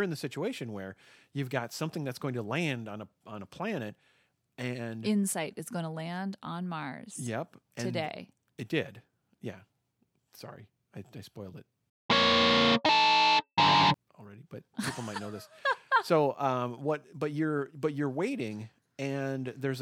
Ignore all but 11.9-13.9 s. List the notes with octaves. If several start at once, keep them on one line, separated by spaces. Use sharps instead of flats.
A#3 C#5
D#4 A4
F#2 D3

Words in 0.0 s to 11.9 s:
in the situation where you've got something that's going to land on a on a planet, and Insight is going to land on Mars yep, and today. it did. Yeah. Sorry, I, I spoiled it